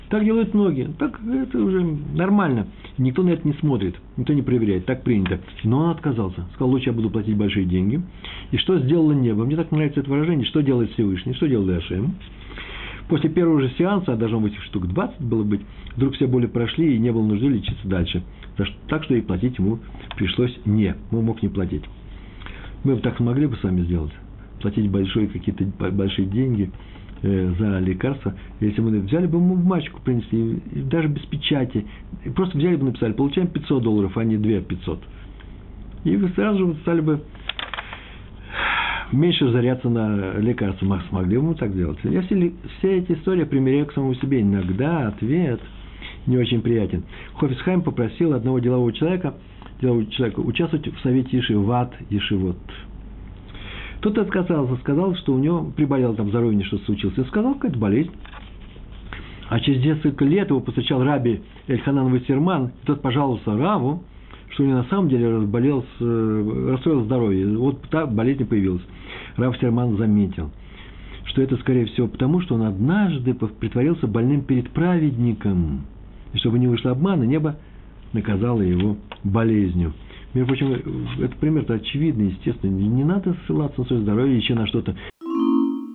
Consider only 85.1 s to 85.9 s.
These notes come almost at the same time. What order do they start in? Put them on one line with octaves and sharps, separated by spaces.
E4 C4 C#4 A#3 D#4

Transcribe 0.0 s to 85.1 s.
Так делают многие. Так это уже нормально. Никто на это не смотрит, никто не проверяет, так принято. Но он отказался. Сказал, лучше я буду платить большие деньги. И что сделало небо? Мне так нравится это выражение. Что делает Всевышний? Что делает Ашем? После первого же сеанса, а должно быть штук 20 было быть, вдруг все боли прошли и не было нужды лечиться дальше. Так что и платить ему пришлось не. Он мог не платить. Мы бы так смогли бы сами сделать платить большие какие-то большие деньги э, за лекарство, если мы взяли бы ему бумажку, принесли, даже без печати, просто взяли бы написали, получаем 500 долларов, а не 2 500. И вы сразу же стали бы меньше заряться на лекарства. Мы смогли бы мы так сделать. Я все, все эти истории примеряю к самому себе. Иногда ответ не очень приятен. Хофисхайм попросил одного делового человека, делового человека участвовать в совете Ешиват Ешивот. Тот отказался, сказал, что у него приболел там здоровье, что случилось. И сказал, какая-то болезнь. А через несколько лет его посещал раби Эльханан Вассерман, и тот пожаловался Раву, что у него на самом деле разболел, расстроил здоровье. Вот так болезнь появилась. Рав Серман заметил, что это, скорее всего, потому, что он однажды притворился больным перед праведником. И чтобы не вышло обмана, небо наказало его болезнью. Между прочим, этот пример-то очевидный, естественно. Не надо ссылаться на свое здоровье, еще на что-то.